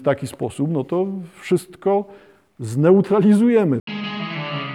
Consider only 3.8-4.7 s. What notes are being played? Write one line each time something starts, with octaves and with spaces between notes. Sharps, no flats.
G#3
G#3
E3
D3
C#3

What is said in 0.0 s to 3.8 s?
taki sposób, no to wszystko zneutralizujemy,